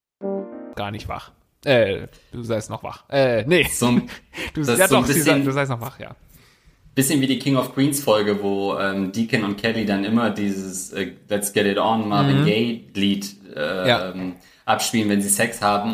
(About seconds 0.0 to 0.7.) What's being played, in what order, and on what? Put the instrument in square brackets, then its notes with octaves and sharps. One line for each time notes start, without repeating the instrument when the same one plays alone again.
[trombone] G3 [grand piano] A#3 D4
[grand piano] D4 F4
C4 D#4